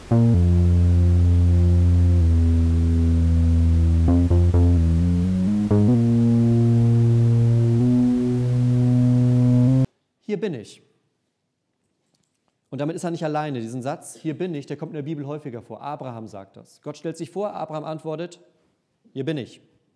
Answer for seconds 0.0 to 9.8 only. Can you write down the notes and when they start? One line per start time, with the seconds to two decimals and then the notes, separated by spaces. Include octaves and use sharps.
0.11 A#2
0.34 F2
2.21 E2
4.08 F2
4.30 F2
4.54 F2
4.77 E2
5.00 F2
5.24 F#2
5.47 G#2
5.71 G#2
5.88 B2
5.94 A#2
7.80 B2
9.67 C3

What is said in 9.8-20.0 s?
hier bin ich. Und damit ist er nicht alleine. Diesen Satz, hier bin ich, der kommt in der Bibel häufiger vor. Abraham sagt das. Gott stellt sich vor, Abraham antwortet, hier bin ich.